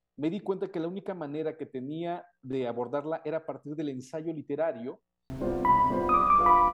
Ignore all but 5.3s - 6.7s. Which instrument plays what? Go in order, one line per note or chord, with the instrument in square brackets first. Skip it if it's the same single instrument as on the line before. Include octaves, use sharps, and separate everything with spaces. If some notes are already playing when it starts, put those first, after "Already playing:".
Already playing: [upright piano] C3
G3 B3 F4 C5
[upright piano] C3 [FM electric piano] B5
[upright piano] G3 B3 F4 C5
[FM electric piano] D#6
[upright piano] G3 [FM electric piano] D6
[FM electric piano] D6
[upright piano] D4 F4 B4 F5
[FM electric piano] B5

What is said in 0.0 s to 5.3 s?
me di cuenta que la única manera que tenía de abordarla era a partir del ensayo literario